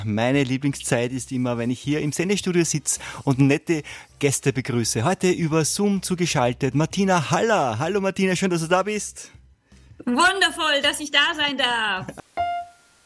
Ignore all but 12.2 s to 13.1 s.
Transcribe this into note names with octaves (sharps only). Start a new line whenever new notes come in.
F5